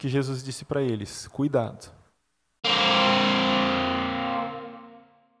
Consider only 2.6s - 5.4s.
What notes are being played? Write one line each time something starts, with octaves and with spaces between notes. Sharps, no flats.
A#3 C4